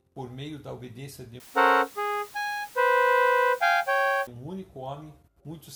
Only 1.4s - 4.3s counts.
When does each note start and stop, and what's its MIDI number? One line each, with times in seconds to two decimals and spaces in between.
1.56 1.81 61
1.56 1.81 69
1.56 1.81 70
1.56 1.81 72
1.56 1.81 78
1.56 1.81 82
1.97 2.21 68
2.35 2.63 80
2.76 3.52 71
2.76 3.52 72
3.61 3.80 77
3.61 3.80 79
3.61 3.80 80
3.87 4.21 73
3.87 4.21 79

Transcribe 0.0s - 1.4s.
por meio da obediência de